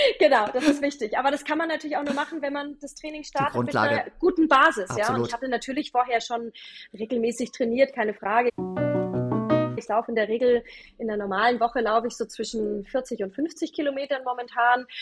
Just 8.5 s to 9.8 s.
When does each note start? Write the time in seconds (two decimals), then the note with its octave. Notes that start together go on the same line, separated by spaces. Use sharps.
8.58 F#3
8.77 B2 D4
8.94 F#3
9.13 B2
9.31 A3
9.50 B2 D#4